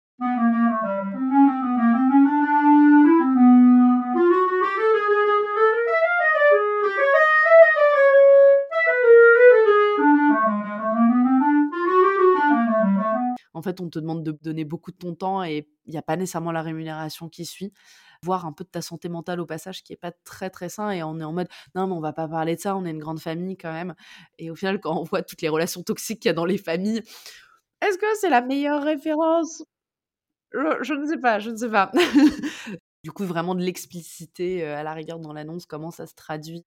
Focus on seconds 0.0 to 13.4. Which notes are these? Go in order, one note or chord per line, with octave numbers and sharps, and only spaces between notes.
B3
A#3
A#3
A3
G3
G3
C4
C#4
C4
B3
A#3
C4
C#4
D4
D4
E4
C4
B3
B3
F4
F#4
F#4
G4
A4
G#4
G#4
G#4
G#4
A4
A#4
E5
F5
D#5
D5
G#4
G4
C#5
D#5
E5
D#5
D5
C#5
C#5
E5
B4
A#4
B4
A4
G#4
D4
D4
A3
G#3
G#3
A3
A3
A#3
B3
C4
D4
F4
F#4
G4
F#4
D4
A#3
A3
G3
A3
B3